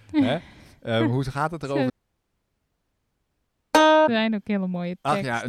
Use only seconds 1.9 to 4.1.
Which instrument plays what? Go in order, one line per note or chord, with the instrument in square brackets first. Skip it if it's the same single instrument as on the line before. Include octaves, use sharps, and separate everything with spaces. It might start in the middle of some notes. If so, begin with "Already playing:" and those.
[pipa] D#4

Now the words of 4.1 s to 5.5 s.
zijn ook hele mooie Ach teksten.